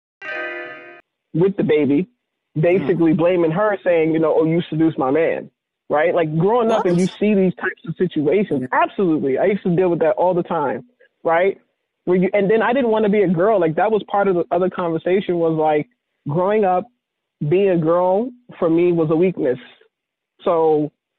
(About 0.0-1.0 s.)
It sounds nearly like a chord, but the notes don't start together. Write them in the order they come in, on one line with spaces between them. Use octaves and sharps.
G4 D#4 D5 B4 F4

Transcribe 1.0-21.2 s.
with the baby basically hmm. blaming her, saying, you know, oh, you seduced my man, right? Like growing what? up and you see these types of situations. Absolutely. I used to deal with that all the time, right? Where you, and then I didn't want to be a girl. Like that was part of the other conversation was like growing up, being a girl for me was a weakness. So